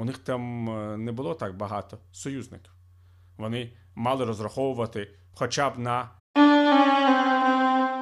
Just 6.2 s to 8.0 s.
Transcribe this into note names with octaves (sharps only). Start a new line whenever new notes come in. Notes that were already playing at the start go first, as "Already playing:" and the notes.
D4
C#4
C4
C4